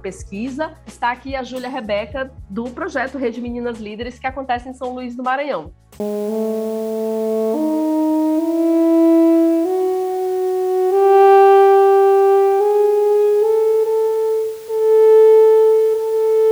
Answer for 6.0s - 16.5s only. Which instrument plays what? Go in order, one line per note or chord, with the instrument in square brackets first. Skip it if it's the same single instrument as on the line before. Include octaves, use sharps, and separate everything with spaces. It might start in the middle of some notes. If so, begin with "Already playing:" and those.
Already playing: [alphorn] G#3
A3
D#4
E4
F#4
G4
G#4
A4
A4
A4
A4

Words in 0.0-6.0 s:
pesquisa, está aqui a Júlia Rebeca do projeto Rede Meninas Líderes que acontece em São Luís do Maranhão.